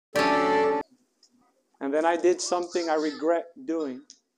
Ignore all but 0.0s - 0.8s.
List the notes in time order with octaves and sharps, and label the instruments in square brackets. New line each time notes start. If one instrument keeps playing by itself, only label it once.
[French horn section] F#3 A3 D4 [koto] C#4 G4 [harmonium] A4 [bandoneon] D5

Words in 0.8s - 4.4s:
And then I did something I regret doing